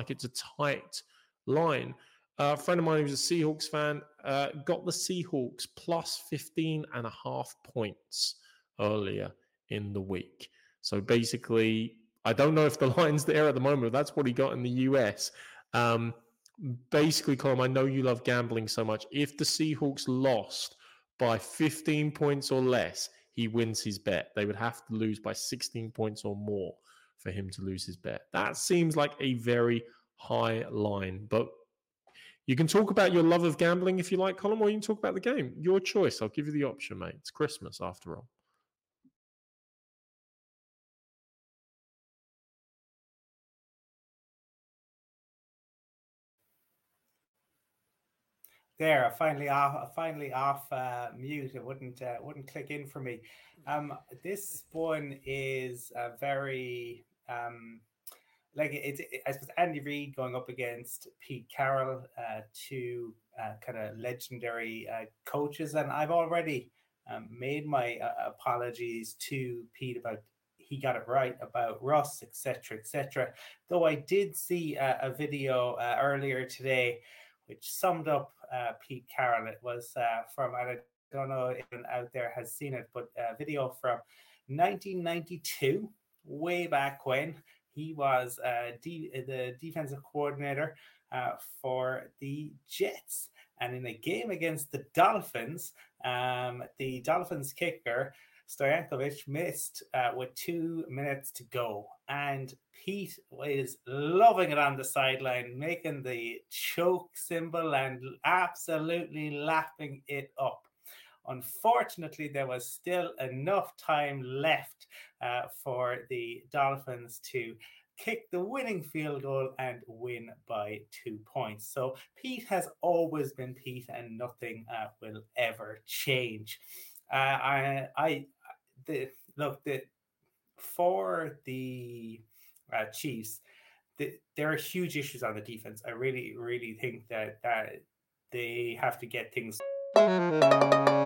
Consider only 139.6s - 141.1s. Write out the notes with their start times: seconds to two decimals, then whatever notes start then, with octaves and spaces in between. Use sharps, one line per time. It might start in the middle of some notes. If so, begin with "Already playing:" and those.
Already playing: C#5
139.96 G#3 E5
140.07 F#3
140.19 F3
140.30 D#3
140.42 C#3 E5
140.51 D#5
140.61 D5
140.72 D#5
140.87 D5